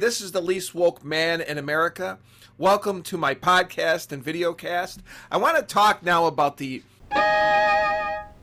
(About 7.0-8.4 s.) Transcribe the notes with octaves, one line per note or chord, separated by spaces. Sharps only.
D#5 G#5